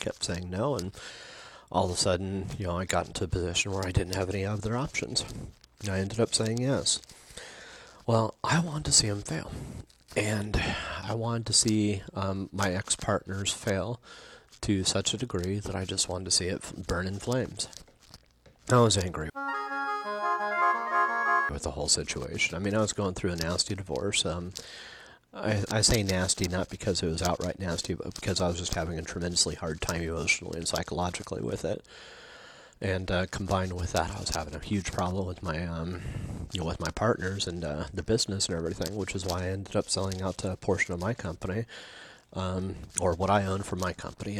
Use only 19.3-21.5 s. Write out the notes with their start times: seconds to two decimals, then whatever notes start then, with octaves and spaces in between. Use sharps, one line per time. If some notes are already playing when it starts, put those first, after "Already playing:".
19.35 C#4
19.48 A#5
19.53 G#4 G#5
19.70 C#4 G#5
19.87 G#4
20.04 G#3
20.22 F4 G#4
20.39 G#3 G#5
20.51 F5
20.57 F4 G#4 C#5
20.73 A#3
20.86 D#5
20.91 F4 G#4 C#5
21.08 A#3 C#5
21.25 F4 G#4